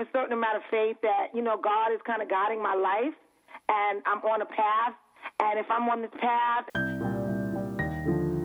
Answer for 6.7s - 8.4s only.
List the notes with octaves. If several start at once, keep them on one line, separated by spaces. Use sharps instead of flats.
C2 G6
A#2 G3
C2
A#2 G3
D#2 A#6
D3 F3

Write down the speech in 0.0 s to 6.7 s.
a certain amount of faith that you know God is kind of guiding my life, and I'm on a path. And if I'm on this path